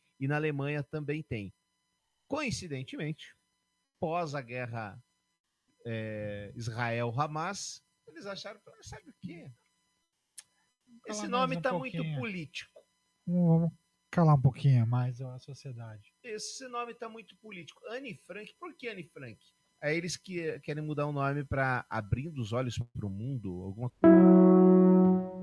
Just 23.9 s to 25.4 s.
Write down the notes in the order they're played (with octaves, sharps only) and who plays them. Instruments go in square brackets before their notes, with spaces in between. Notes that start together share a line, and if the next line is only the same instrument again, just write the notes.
[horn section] F#3 [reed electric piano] E4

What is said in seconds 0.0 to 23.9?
e na Alemanha também tem. Coincidentemente, pós a guerra é, Israel-Hamas, eles acharam, "Ah, sabe o quê? Esse nome mais um está muito político. Vamos calar um pouquinho mais a sociedade. Esse nome tá muito político. Anne Frank, por que Anne Frank? Aí eles que querem mudar o nome para Abrindo os Olhos para o Mundo, alguma